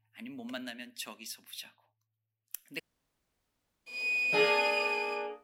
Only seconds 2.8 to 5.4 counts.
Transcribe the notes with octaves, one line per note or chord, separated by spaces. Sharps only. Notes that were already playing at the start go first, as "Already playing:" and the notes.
D#7
A#3 D4 G#4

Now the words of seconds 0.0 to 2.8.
아니면 못 만나면 저기서 보자고. 근데